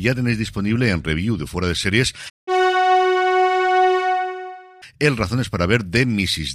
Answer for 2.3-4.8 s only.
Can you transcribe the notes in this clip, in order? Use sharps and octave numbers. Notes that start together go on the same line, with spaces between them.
F#4 F#5